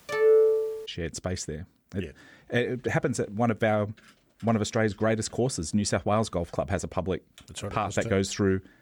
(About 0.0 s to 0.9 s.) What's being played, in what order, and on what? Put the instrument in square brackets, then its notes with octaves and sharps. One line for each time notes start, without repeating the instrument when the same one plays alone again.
[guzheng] A4 D5